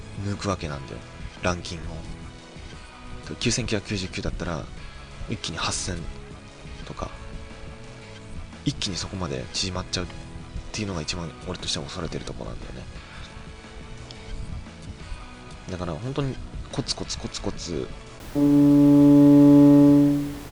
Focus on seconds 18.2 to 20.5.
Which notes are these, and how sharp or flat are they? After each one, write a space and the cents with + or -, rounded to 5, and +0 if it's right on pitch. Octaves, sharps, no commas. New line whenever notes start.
D3 -40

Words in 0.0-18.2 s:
抜くわけなんだよ。ランキングを。9999だったら、一気に8000 とか、一気にそこまで縮まっちゃうっていうのが一番俺としては恐れてるとこなんだよね。だから本当にコツコツコツコツ